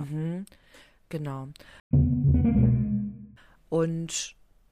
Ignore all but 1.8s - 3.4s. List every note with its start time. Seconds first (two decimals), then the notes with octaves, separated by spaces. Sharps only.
1.93 D#2 C#3 B3
2.24 D#2 C#3
2.34 B3
2.44 A#3
2.54 C#2 B2 G#3